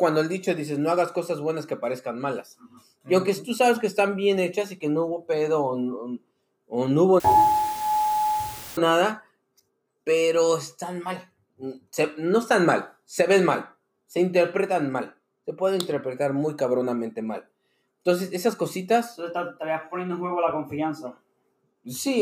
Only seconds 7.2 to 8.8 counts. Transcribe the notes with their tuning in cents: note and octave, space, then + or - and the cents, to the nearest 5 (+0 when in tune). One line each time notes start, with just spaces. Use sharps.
G#5 +40